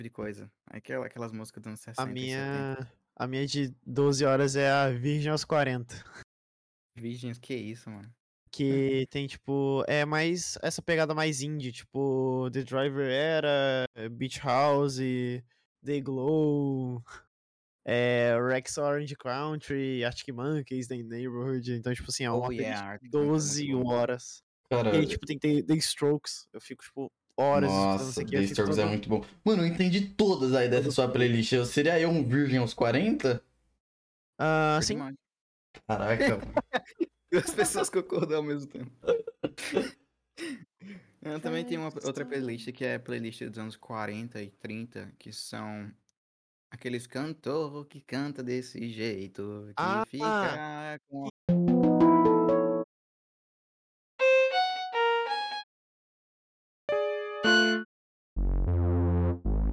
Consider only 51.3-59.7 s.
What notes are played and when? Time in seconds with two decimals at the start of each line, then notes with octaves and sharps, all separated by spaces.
51.49 F3
51.68 B3
51.83 D#4
52.00 E4
52.25 A4
52.49 C#5
54.19 C5
54.52 F#5
54.93 A#4
55.28 G#5
56.89 G#4 D5
57.44 A3 F4 F#6
58.36 F#1
58.67 F2
59.45 G#1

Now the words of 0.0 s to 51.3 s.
de coisa. Aquela, aquelas músicas dos anos 60 A 70. minha, a minha de 12 horas é a Virgem aos 40. Virgens, que isso, mano. Que tem, tipo, é mais essa pegada mais indie, tipo, The Driver Era, Beach House, The Glow, é, Rex Orange Country, Arctic Monkeys, The Neighborhood. Então, tipo assim, é uma Oh, yeah, playlist Arctic de Monkeys é 12 muito bom. horas. Cara, E aí, tipo, tem The, The Strokes. Eu fico, tipo, horas nossa, aqui. The Strokes é muito bom. Mano, eu entendi todas aí dessa sua playlist. Eu seria eu um virgem aos 40? Ah, Pretty sim. Caraca. Duas pessoas concordam ao mesmo tempo. Eu também tenho uma outra playlist que é a playlist dos anos 40 e 30, que são aqueles cantor que canta desse jeito, que Ah, fica com